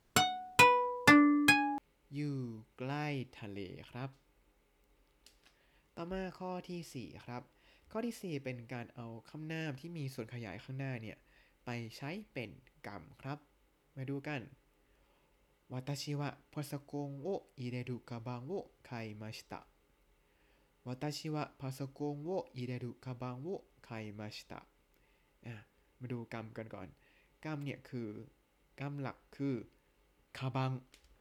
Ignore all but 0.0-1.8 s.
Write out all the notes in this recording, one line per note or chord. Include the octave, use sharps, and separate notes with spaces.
F#5
B4
D4
G#5